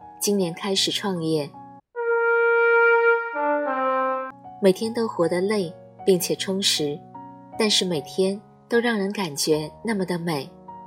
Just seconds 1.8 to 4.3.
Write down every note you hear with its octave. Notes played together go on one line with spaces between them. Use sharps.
A#4
D4
C4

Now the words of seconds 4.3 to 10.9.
每天都活得累并且充实，但是每天。都让人感觉那么的美，